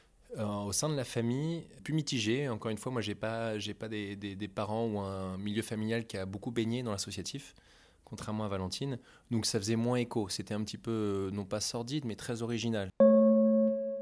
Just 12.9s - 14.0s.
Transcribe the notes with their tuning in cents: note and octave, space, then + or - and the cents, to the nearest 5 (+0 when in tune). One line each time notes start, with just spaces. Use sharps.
A3 +0 C#5 -20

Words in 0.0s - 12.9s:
Euh, au sein de la famille, plus mitigé. Encore une fois, moi, j'ai pas, pas des, parents ou un milieu familial qui a beaucoup baigné dans l'associatif, contrairement à Valentine. Donc, ça faisait moins écho. C'était un petit peu, euh, non pas sordide, mais très original.